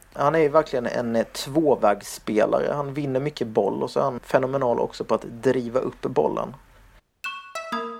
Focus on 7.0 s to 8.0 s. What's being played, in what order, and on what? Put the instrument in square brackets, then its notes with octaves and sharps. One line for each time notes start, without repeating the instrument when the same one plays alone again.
[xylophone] C#6 F#6 E7
[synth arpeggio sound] E5
[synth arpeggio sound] A#3 [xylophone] B5 D#6 G#6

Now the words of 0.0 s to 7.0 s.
Han är ju verkligen en eh, tvåvägsspelare. Han vinner mycket boll och så är han fenomenal också på att driva upp bollen